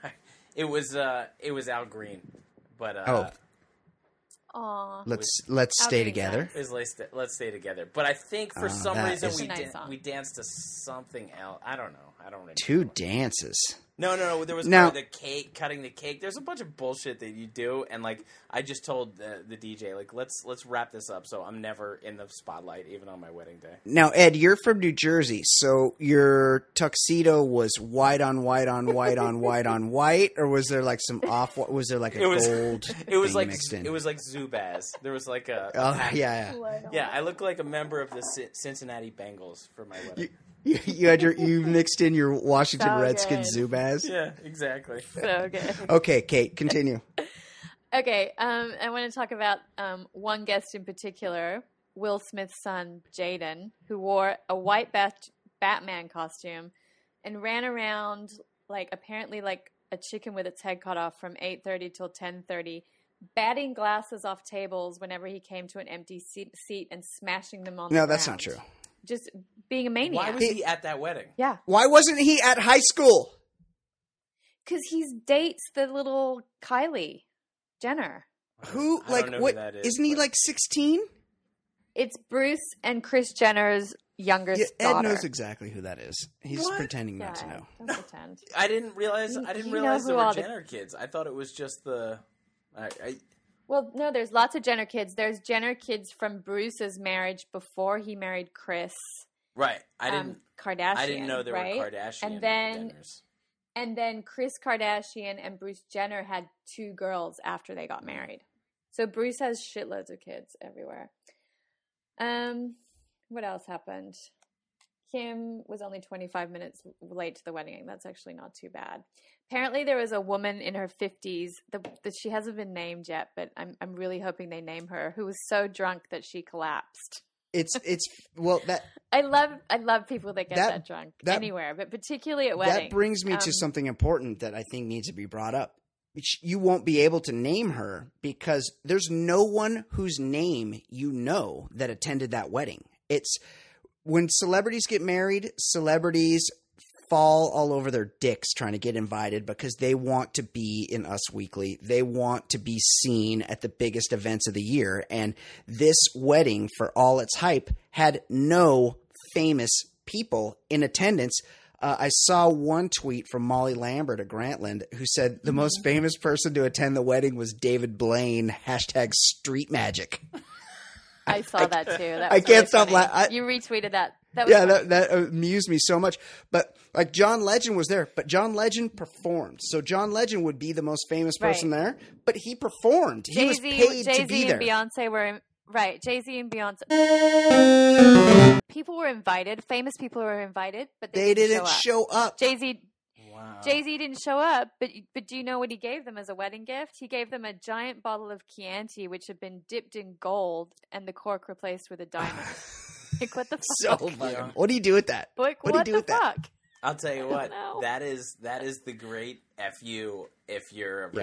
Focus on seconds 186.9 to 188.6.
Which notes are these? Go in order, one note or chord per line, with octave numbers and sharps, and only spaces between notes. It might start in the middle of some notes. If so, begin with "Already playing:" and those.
Already playing: D#4
C4
B3
F#3
A3
G3
C3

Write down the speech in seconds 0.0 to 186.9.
it was uh it was Al Green, but uh, Oh. Aw. Let's let's How stay together. is let's stay, let's stay together. But I think for Uh, some reason we nice dan- we danced to something else. I don't know. I don't remember. Two dances. No, no, no. There was Now- the cake, cutting the cake. There's a bunch of bullshit that you do, and like I just told the, the DJ, like let's let's wrap this up, so I'm never in the spotlight, even on my wedding day. Now, Ed, you're from New Jersey, so your tuxedo was white on white on white on white on white, or was there like some off? Was there like a It was gold? It was thing like mixed in? it was like Zubaz. There was like a, a Oh pack- yeah, yeah. yeah. I look like a member of the Ci- Cincinnati Bengals for my wedding. You, you had your you mixed in your Washington So Redskins good. Zubaz. yeah, exactly. So good. Okay, Kate, continue. Okay, um, I want to talk about um, one guest in particular, Will Smith's son, Jaden, who wore a white bat- Batman costume and ran around like apparently like a chicken with its head cut off from 8.30 till 10.30 batting glasses off tables whenever he came to an empty seat, seat and smashing them on No, the that's ground. not true. Just being a maniac Why was he at that wedding? yeah Why wasn't he at high school? because he dates the little kylie jenner Who I like know who what? that is, Isn't he but- like sixteen? it's bruce and kris jenner's younger Yeah, Ed daughter knows exactly who that is. He's What? pretending not to know. don't pretend I didn't realize. You- I didn't realize there were all the- Jenner kids. I thought it was just the. I, I, Well, no, there's lots of Jenner kids. There's Jenner kids from Bruce's marriage before he married Kris right. I um, didn't. Kardashian. I didn't know there right? were Kardashian. And then, Jenners. and then Kris Kardashian and Bruce Jenner had two girls after they got married. So Bruce has shitloads of kids everywhere. Um, what else happened? Kim was only 25 minutes late to the wedding. That's actually not too bad. Apparently, there was a woman in her 50s that she hasn't been named yet, but I'm I'm really hoping they name her who was so drunk that she collapsed. It's it's well that I love I love people that get That- that, drunk that- anywhere, but particularly at weddings. that brings me to Um, something important that I think needs to be brought up. You won't be able to name her because there's no one whose name you know that attended that wedding. It's when celebrities get married, celebrities fall all over their dicks trying to get invited because they want to be in Us Weekly. They want to be seen at the biggest events of the year. And this wedding, for all its hype, had no famous people in attendance. Uh, I saw one tweet from Molly Lambert of Grantland who said the most famous person to attend the wedding was David Blaine, hashtag street magic. I saw that too. That I can't really stop laughing. you retweeted that. That was yeah, funny. that, that amused me so much. But like John Legend was there, but John Legend performed. So John Legend would be the most famous person there, but he performed. He was paid Jay to be Z there. and Beyonce were in- right. Jay Z and Beyonce.